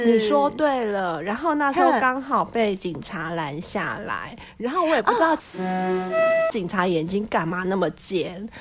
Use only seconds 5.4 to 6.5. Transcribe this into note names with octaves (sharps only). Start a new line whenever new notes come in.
F#3 F#4
E5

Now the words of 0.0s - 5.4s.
你说对了。然后那时候刚好被警察拦下来，然后我也不知道。